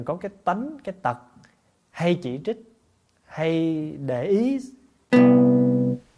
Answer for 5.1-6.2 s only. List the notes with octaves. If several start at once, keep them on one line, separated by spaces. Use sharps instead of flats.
C2 B3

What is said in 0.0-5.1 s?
có cái tánh cái tật hay chỉ trích hay để ý